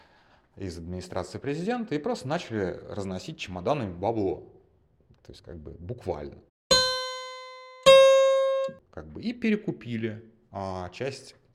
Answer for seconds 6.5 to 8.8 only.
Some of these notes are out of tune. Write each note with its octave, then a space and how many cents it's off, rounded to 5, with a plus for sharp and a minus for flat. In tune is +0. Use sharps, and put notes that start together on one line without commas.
C5 -35
C5 +45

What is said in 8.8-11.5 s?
Как бы, и перекупили а, часть